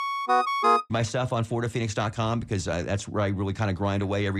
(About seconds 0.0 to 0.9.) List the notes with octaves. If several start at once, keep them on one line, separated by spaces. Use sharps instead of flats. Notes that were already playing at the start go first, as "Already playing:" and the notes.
Already playing: C#6
B3 F#4 D#6
C#6
A#3 F4 G#4 D#6